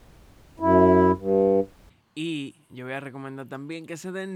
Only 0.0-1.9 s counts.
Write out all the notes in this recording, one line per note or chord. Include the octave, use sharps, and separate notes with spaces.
F#2 E4
G2